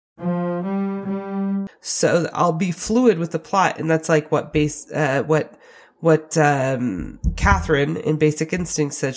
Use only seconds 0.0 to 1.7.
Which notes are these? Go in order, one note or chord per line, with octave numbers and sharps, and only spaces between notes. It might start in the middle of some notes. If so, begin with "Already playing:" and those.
F3
G3
G3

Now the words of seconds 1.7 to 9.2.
so I'll be fluid with the plot, and that's like what base uh, what what um Catherine in Basic Instinct said.